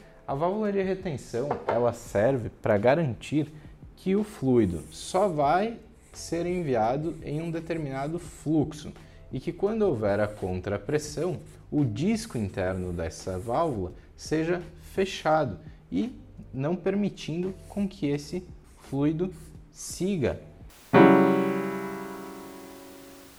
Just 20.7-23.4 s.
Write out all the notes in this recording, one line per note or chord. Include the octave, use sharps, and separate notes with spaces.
C#3 F#3 G3 E4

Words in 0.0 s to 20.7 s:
A válvula de retenção, ela serve para garantir que o fluido só vai ser enviado em um determinado fluxo e que quando houver a contrapressão, o disco interno dessa válvula seja fechado e não permitindo com que esse fluido siga